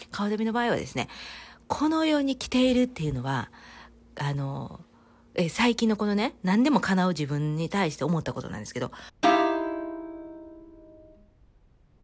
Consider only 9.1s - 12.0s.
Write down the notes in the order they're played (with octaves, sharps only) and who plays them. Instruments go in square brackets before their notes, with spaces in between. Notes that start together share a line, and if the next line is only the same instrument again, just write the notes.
[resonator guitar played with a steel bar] G#3 D#4 E4 G4 F5